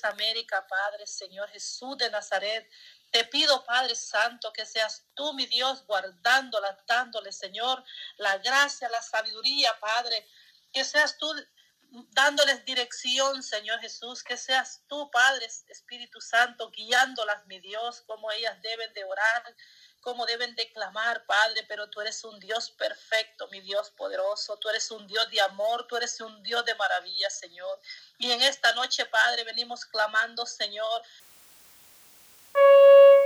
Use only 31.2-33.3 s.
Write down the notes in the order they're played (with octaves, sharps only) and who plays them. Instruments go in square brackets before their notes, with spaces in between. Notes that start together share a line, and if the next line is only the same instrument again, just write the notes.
[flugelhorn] C#5